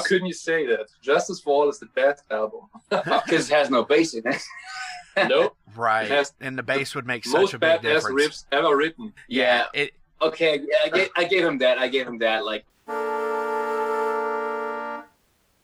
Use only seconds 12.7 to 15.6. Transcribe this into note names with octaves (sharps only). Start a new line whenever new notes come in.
A#3 D4 A4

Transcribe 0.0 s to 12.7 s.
couldn't you say that? Justice for All is the best album. because it has no bass in it. nope. Right, has and the bass would make such Most a big badass difference. riffs ever written. yeah. It Okay, yeah, I gave, I gave him that. I gave him that. Like,